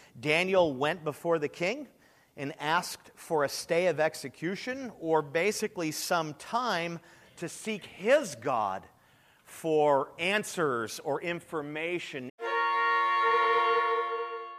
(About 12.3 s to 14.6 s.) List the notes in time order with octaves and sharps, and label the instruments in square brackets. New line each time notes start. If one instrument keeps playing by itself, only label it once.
[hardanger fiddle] F4 C#5 [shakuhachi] A#4